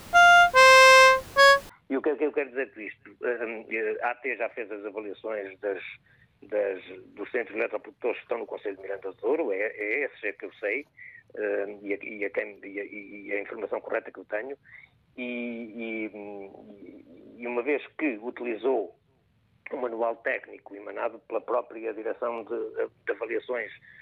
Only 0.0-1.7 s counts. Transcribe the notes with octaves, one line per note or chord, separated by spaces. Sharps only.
F5
C5
C#5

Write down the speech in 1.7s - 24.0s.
E o que é eu quero dizer com isto? A AT já fez as avaliações das, das, dos centros eletroprodutores que estão no Conselho de Miranda do Douro, é, é esses é que eu sei, e, a, e, a, e, a, informação correta que eu tenho, e, e, uma vez que utilizou um manual técnico emanado pela própria Direção de, de Avaliações